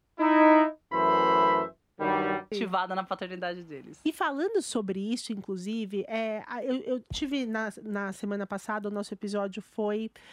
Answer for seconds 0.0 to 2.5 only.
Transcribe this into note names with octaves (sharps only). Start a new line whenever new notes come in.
D#4 E4
F#2 E3 A3 C5 E5 B5
G2 D#3 F#3 G3